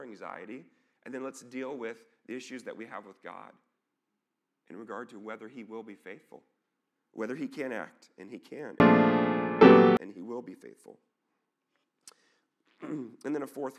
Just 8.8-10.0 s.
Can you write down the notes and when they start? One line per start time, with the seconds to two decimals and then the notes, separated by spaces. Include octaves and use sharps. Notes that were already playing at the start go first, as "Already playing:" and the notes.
Already playing: A#2 F3 A3 D4 G#4
9.61 A#2 F#3 B3 G4 A4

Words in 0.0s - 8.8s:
anxiety, and then let's deal with the issues that we have with God in regard to whether He will be faithful, whether He can act, and He can,